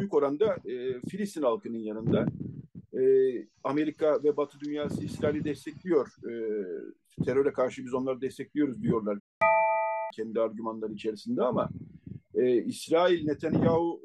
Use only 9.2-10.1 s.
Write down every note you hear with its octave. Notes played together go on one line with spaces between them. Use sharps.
E5 A5 D#6 B6 D7